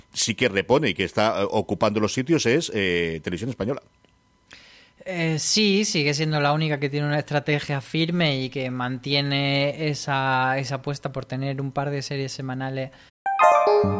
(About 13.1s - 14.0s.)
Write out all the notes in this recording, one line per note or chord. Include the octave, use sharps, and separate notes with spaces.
G5
D#5 F5 A5 C6 D#6
D5 D6
G#4
G2